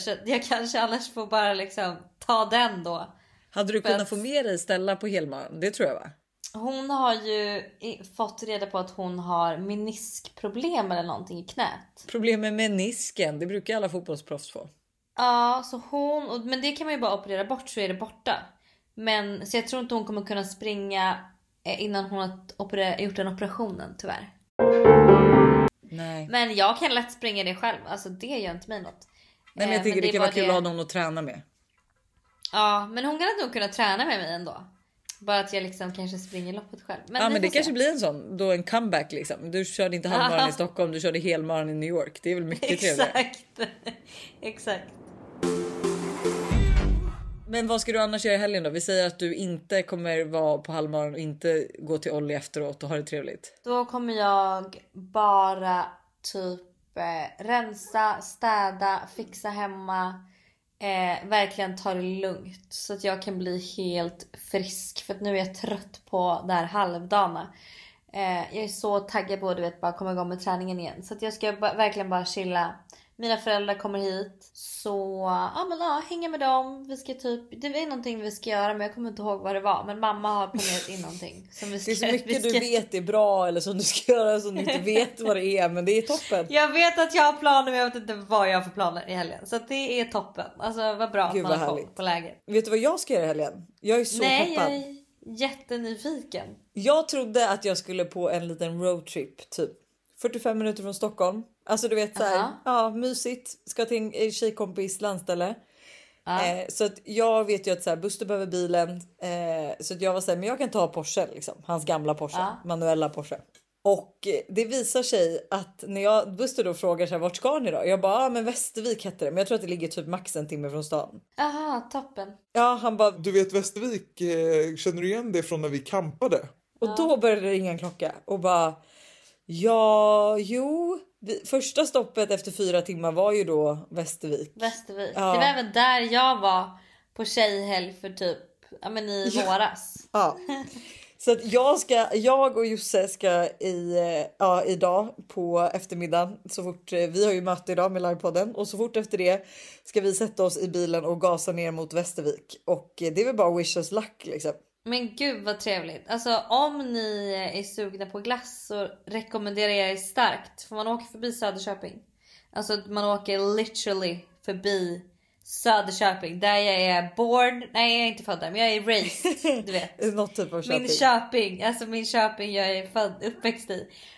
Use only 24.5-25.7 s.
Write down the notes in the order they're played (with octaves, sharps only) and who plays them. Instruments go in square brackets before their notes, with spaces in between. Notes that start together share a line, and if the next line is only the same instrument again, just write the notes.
[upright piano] A#3 [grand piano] C5
[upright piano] D2 [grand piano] A4
[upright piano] G3 [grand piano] G4
[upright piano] C3 [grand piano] G4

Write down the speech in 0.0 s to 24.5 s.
Så jag kanske annars får bara liksom ta den då. Hade du att- kunnat få med dig Stella på helmaran? Det tror jag va? Hon har ju fått reda på att hon har meniskproblem eller någonting i knät. Problem med menisken. Det brukar alla fotbollsproffs få. Ja, så hon, men det kan man ju bara operera bort så är det borta. Men så jag tror inte hon kommer kunna springa eh, innan hon har opera, gjort den operationen tyvärr.